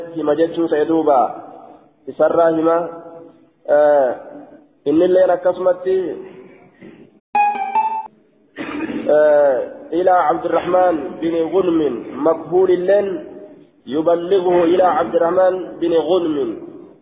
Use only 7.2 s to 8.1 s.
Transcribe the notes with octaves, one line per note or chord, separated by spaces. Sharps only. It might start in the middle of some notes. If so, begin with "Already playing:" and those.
G#5
G5
A5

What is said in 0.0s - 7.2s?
هما جتشو سيدوبا. إسرى هما إن الليل كسمتي